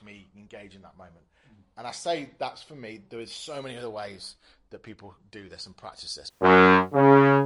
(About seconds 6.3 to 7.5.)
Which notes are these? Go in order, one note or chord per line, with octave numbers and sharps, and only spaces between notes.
F#2
C#3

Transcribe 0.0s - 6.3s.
me engage in that moment. Mm. And I say that's for me. There is so many other ways that people do this and practice this.